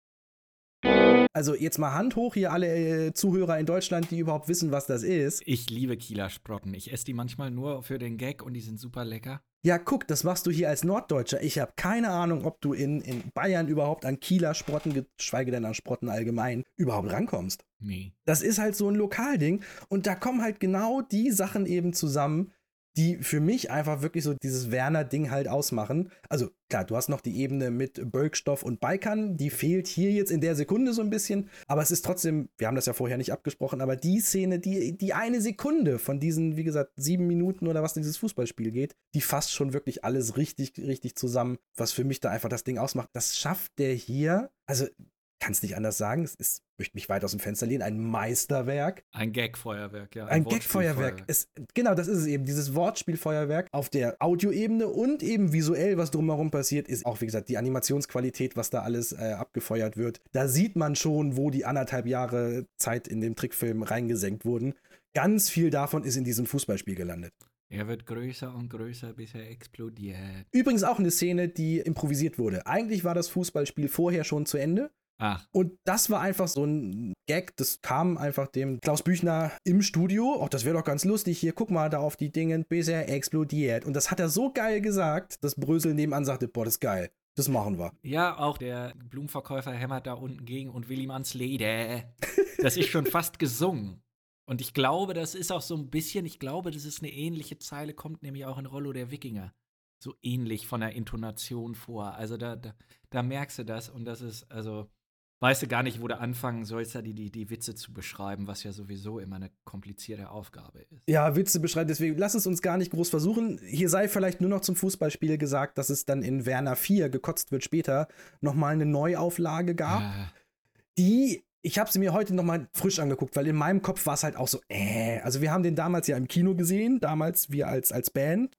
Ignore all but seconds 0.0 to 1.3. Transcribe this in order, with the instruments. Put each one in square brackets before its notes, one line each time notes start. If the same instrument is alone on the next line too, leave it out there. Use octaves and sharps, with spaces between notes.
[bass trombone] C2 [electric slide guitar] B3